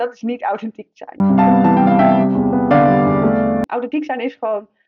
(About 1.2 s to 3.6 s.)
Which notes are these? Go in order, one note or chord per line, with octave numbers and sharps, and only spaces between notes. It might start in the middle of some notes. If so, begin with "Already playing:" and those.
Already playing: G2 G3
C3
F5 A5
B3
E3 A5
G5
G3 F5
C3 E5 G5
G3
E2
B3
D3 D5 F5
G3
E2
A3